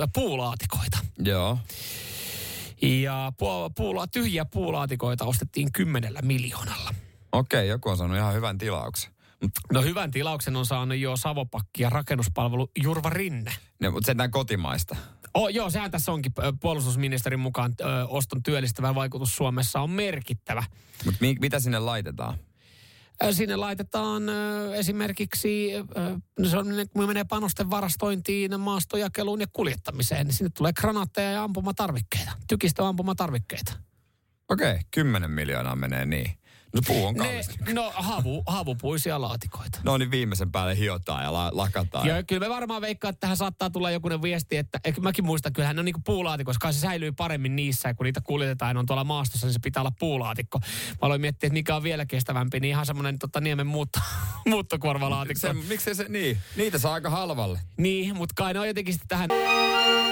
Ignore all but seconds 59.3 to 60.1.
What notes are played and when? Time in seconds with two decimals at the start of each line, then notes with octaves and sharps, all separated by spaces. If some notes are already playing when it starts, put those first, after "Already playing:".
Already playing: A#3 G4
59.47 D#6
59.76 F6